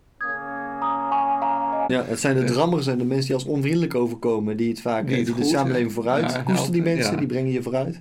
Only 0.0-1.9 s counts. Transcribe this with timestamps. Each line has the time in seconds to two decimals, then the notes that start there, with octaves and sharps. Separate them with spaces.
0.20 C#3 A#3 C#4 D#6 G#6
0.82 A#5 D#6
1.12 G#5 C#6
1.42 F5 A#5
1.73 D#5 G#5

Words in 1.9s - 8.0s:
Ja, het zijn de drammers en de mensen die als onvriendelijk overkomen, die het vaak, Die het die de samenleving vooruit. Ja, Koester die mensen, ja. die brengen je vooruit.